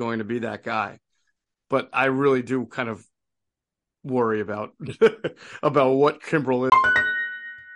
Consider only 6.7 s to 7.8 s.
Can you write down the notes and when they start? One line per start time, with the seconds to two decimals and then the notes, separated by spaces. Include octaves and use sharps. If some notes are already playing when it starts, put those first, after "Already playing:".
6.72 C6
6.84 F#6
6.96 A#6